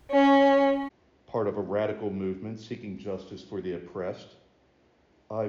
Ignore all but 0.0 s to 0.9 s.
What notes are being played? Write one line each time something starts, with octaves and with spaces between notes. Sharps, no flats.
C#4 C#5